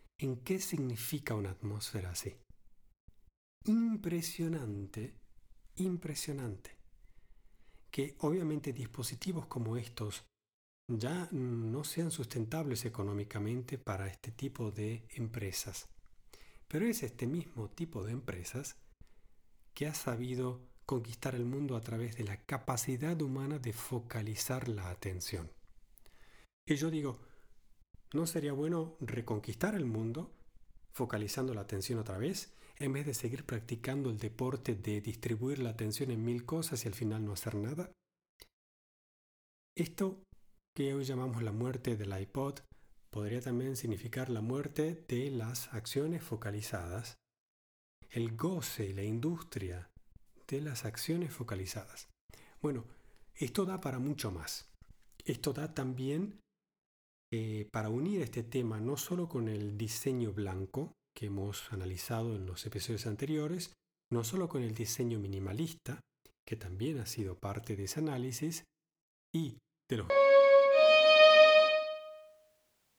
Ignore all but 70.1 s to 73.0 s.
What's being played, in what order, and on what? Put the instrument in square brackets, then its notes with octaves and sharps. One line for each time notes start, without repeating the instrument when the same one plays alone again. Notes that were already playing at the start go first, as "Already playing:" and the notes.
Already playing: [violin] C#5
D#5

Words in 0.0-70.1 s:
en qué significa una atmósfera así. Impresionante, impresionante. Que obviamente dispositivos como estos ya no sean sustentables económicamente para este tipo de empresas. Pero es este mismo tipo de empresas que ha sabido conquistar el mundo a través de la capacidad humana de focalizar la atención. Y yo digo, ¿no sería bueno reconquistar el mundo focalizando la atención otra vez, en vez de seguir practicando el deporte de distribuir la atención en mil cosas y al final no hacer nada? Esto que hoy llamamos la muerte del iPod podría también significar la muerte de las acciones focalizadas, el goce y la industria de las acciones focalizadas. Bueno, esto da para mucho más. Esto da también eh, para unir este tema no solo con el diseño blanco que hemos analizado en los episodios anteriores, no solo con el diseño minimalista, que también ha sido parte de ese análisis, y de los